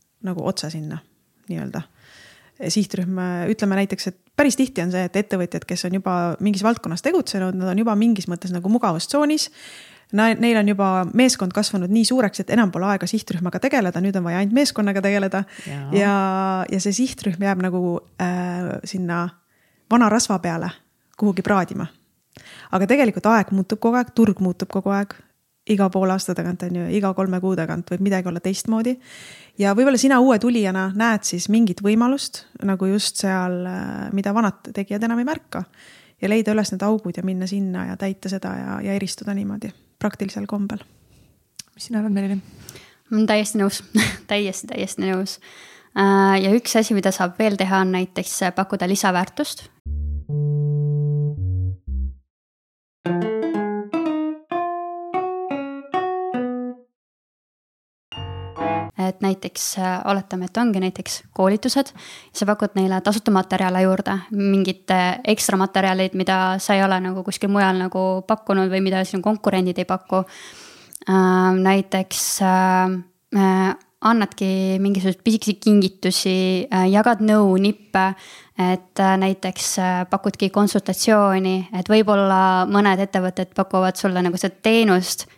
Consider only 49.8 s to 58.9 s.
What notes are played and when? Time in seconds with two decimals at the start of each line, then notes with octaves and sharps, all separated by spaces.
49.86 D2
50.29 D3
51.37 F#2
51.87 C2
53.06 F3
53.22 A3
53.42 E4
53.54 G#3
53.94 E4
54.06 D#4
54.52 F4
55.14 F#4
55.51 C#4
55.94 F#4
56.34 B3
58.12 F#1 A5 F7
58.56 G#2 E3 F5 C#6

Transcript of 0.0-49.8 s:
nagu otse sinna nii-öelda. sihtrühm, ütleme näiteks, et päris tihti on see, et ettevõtjad, kes on juba mingis valdkonnas tegutsenud, nad on juba mingis mõttes nagu mugavustsoonis Neil on juba meeskond kasvanud nii suureks, et enam pole aega sihtrühmaga tegeleda, nüüd on vaja ainult meeskonnaga tegeleda. ja, ja, ja see sihtrühm jääb nagu äh, sinna vana rasva peale kuhugi praadima. Aga tegelikult aeg muutub kogu aeg, turg muutub kogu aeg iga poole aasta tagant on ju, iga kolme kuu tagant võib midagi olla teistmoodi. ja võib-olla sina uue tulijana näed siis mingit võimalust nagu just seal, äh, mida vanad tegijad enam ei märka. ja leida üles need augud ja minna sinna ja täita seda ja, ja eristuda niimoodi praktilisel kombel. mis sina arvad, Merilin? ma olen täiesti nõus täiesti, täiesti nõus ja üks asi, mida saab veel teha, on näiteks äh, pakkuda lisaväärtust.